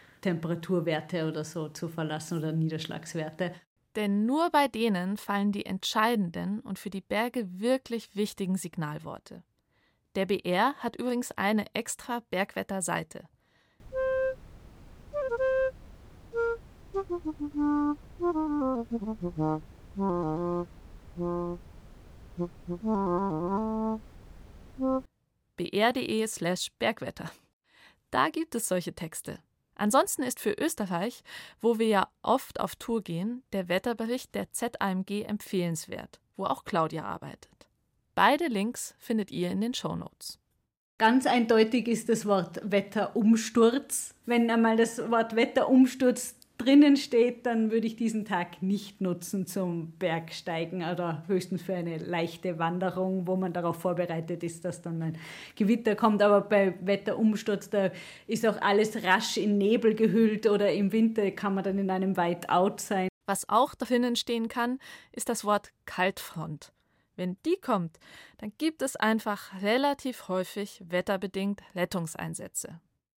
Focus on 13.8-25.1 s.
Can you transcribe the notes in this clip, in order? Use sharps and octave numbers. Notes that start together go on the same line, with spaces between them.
C5
D5
C5
A#4
C5
A#4
G4
F4
D#4
D4
D4
F4
D#4
D4
C4
A#3
A#3
G3
A3
F3
D#3
G3
F3
D#3
F3
F3
F3
F3
A3
G3
F3
G3
D#3
F3
G3
A3
C4